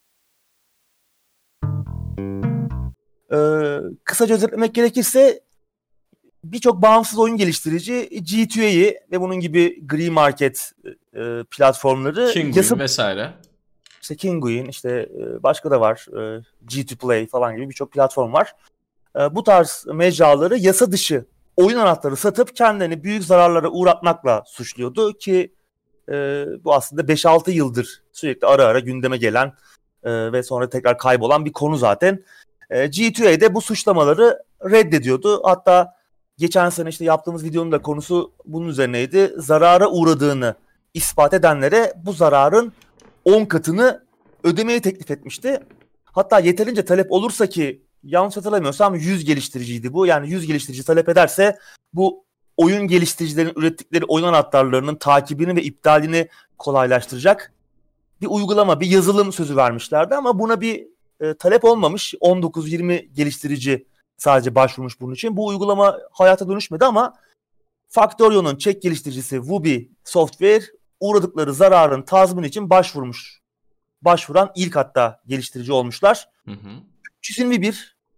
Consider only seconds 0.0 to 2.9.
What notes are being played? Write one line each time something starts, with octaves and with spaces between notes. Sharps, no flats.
G#2 D3
E1
G2
C3 D#3 G#3 A#3
B1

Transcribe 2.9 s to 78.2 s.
Ee, kısaca özetlemek gerekirse birçok bağımsız oyun geliştirici G2A'yı ve bunun gibi gri market e, platformları Kinguin yasıp, vesaire. İşte Kinguin, işte e, başka da var. E, G2Play falan gibi birçok platform var. E, bu tarz mecraları yasa dışı oyun anahtarı satıp kendini büyük zararlara uğratmakla suçluyordu ki e, bu aslında 5-6 yıldır sürekli ara ara gündeme gelen e, ve sonra tekrar kaybolan bir konu zaten. E, G2A de bu suçlamaları reddediyordu. Hatta geçen sene işte yaptığımız videonun da konusu bunun üzerineydi. Zarara uğradığını ispat edenlere bu zararın 10 katını ödemeyi teklif etmişti. Hatta yeterince talep olursa ki yanlış hatırlamıyorsam 100 geliştiriciydi bu. Yani 100 geliştirici talep ederse bu oyun geliştiricilerin ürettikleri oyun anahtarlarının takibini ve iptalini kolaylaştıracak bir uygulama, bir yazılım sözü vermişlerdi ama buna bir e, talep olmamış. 19-20 geliştirici sadece başvurmuş bunun için. Bu uygulama hayata dönüşmedi ama Factorio'nun Çek geliştiricisi Wubi Software uğradıkları zararın tazmin için başvurmuş. Başvuran ilk hatta geliştirici olmuşlar. Hı hı. 321